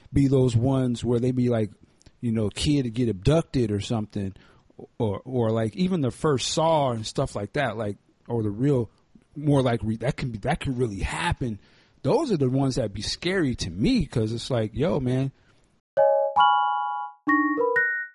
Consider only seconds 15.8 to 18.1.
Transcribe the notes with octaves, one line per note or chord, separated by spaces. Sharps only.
C#5 D#5 G#5
G#5 B5 C#6 F6 F#7
D4 D#4 C#6 A#6
A#4 B4 B5
F#6 A#6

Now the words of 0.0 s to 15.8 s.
be those ones where they be like, you know, kid get abducted or something, or or like even the first Saw and stuff like that, like or the real more like re- that can be that can really happen. Those are the ones that be scary to me because it's like, yo, man,